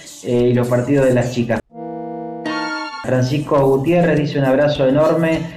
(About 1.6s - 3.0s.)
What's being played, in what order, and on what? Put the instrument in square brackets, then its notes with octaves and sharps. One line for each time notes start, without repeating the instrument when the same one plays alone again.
[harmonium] E3 A#3
[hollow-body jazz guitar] D#4 [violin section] A5 C#6 F6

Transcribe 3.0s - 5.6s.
Francisco Gutiérrez dice un abrazo enorme